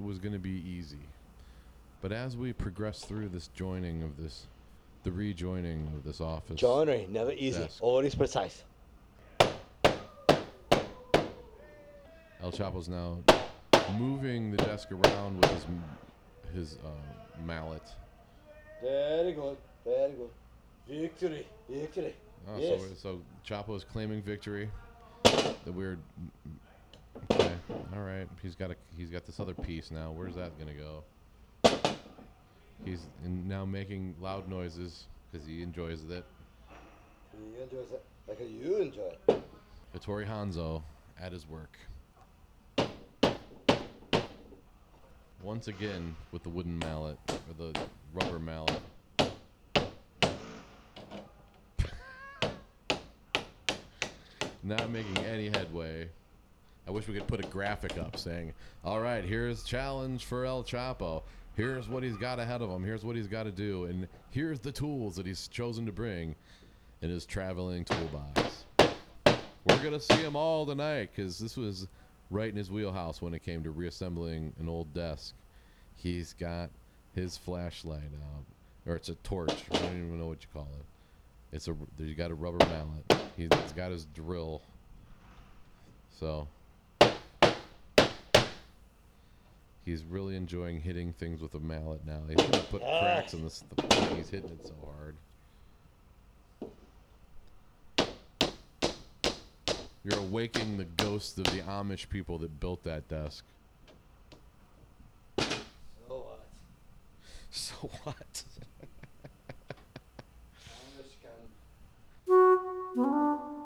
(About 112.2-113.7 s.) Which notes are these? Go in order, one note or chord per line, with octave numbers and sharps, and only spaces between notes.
F#4
B3
C#4
D4